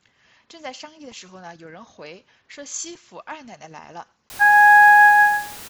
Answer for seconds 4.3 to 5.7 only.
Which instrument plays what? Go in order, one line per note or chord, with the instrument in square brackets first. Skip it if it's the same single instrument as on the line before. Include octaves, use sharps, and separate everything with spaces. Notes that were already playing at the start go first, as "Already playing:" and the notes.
[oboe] G#5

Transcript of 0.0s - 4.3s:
正在商议的时候呢，有人回说西府二奶奶来了，